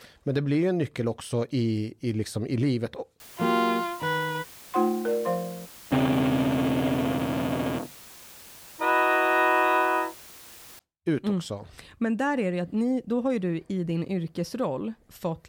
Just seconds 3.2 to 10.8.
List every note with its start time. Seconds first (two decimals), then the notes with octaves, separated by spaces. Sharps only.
3.39 F#3 A#3 F4 G4
4.01 D#3 B4
4.74 A3 D#4 F4 C5 F#5 C6
5.05 A#4 D5
5.25 F3 C5 F5 C6
5.92 E1 C#3 C4
8.81 E4 F#4 B4 D#5 A#5